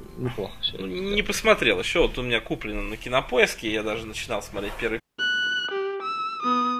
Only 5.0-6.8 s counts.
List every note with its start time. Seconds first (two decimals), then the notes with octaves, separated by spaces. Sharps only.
5.19 F#6
5.72 G4
6.03 E6
6.43 B3 D#6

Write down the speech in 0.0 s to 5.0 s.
неплохо все. Ну, не посмотрел еще, вот у меня куплено на кинопоиске, я даже начинал смотреть первые